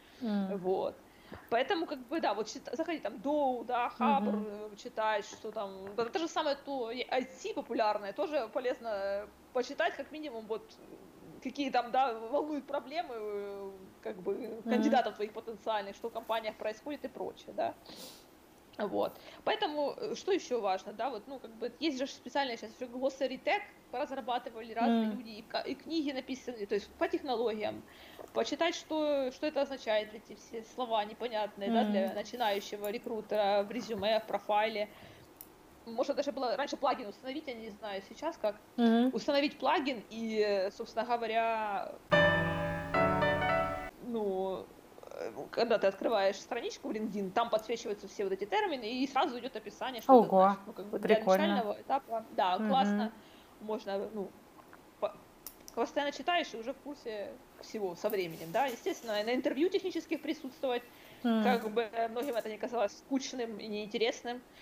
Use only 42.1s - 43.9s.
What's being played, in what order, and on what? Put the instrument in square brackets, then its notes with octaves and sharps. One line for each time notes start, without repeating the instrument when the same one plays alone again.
[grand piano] F#2 E3 D5
F#2 D3 F#3 E5
D5
F#5
E5